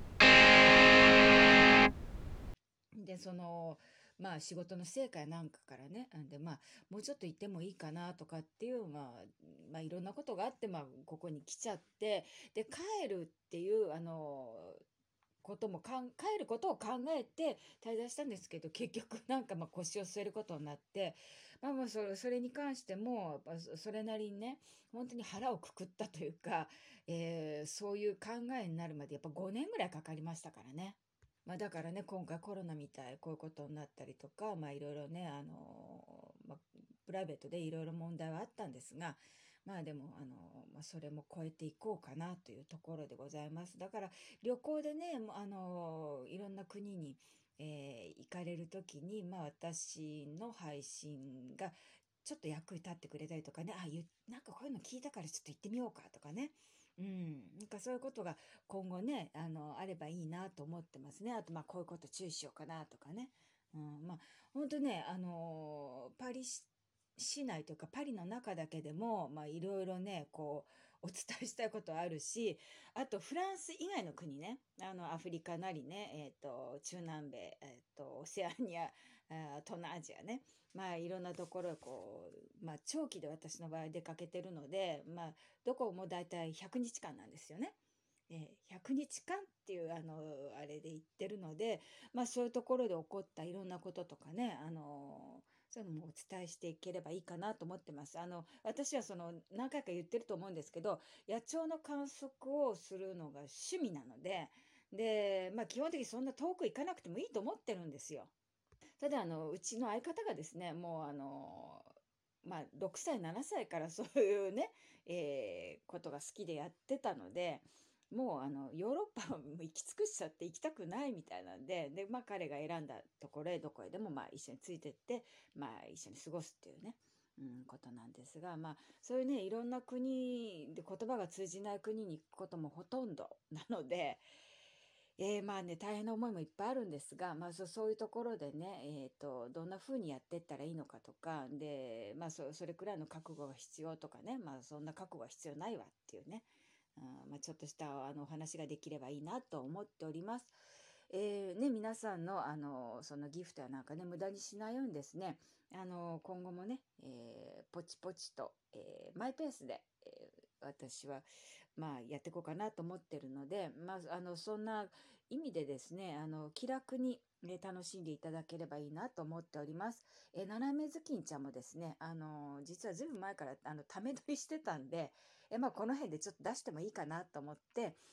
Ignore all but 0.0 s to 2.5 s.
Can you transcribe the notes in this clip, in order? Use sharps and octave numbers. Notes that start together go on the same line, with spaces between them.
G#3 C4